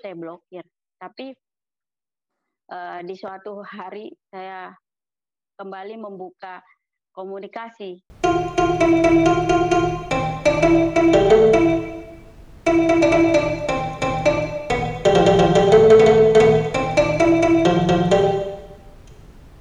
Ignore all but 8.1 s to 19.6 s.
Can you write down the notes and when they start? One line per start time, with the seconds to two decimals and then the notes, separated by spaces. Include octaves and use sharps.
8.24 F4
8.58 F4
8.81 E4
9.04 E4
9.26 F4
9.49 F4
9.72 F4
10.11 C4
10.46 D4
10.63 E4
10.96 E4
11.14 G3
11.30 A3
11.54 E4
12.67 E4
12.89 E4
13.02 D4
13.12 E4
13.34 D4
13.69 C4
14.02 C4
14.26 D4
14.70 B3
15.05 G3
15.15 F3
15.27 G3
15.39 F3
15.56 G3
15.72 A3
15.90 A3
16.00 B3
16.06 A3
16.35 A3
16.40 B3
16.75 C4
16.97 D4
17.20 E4
17.43 E4
17.65 F3
17.89 F3
18.12 G3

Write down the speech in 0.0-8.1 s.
saya blokir. Tapi uh, di suatu hari saya kembali membuka komunikasi